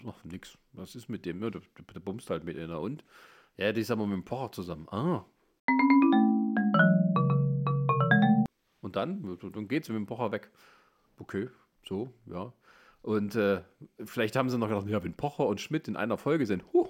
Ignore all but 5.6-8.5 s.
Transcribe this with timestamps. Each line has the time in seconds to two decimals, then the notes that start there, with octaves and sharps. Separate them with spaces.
5.68 C4
5.79 C#4
5.90 C#4
6.02 E4
6.13 A3
6.57 G#3
6.74 E3
6.79 F#3
7.16 C#3
7.30 C#3
7.67 C#3
7.89 C3
8.00 E3
8.11 G#3
8.22 A3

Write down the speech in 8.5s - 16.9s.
Und dann, dann geht's mit dem Pocher weg. Okay, so, ja. Und äh, vielleicht haben sie noch gedacht, ja, wenn Pocher und Schmidt in einer Folge sind, hu,